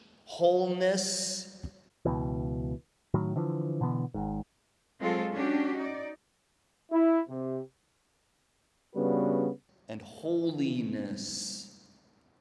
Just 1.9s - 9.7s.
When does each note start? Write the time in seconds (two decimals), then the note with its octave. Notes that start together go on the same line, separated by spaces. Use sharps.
2.05 C#2 B2 E3
3.14 A2 D#3 F#3
3.36 D3 E3 F3
3.81 B2 D3 E3 B3
4.14 G#1 G#2
5.00 F#3 G#3 C4 F4 A4
5.33 C#4 D4 F#4 G4
5.77 D#4 D5
6.91 E4
7.28 C3
8.95 C#3 G3 B3 D4 F#4 B4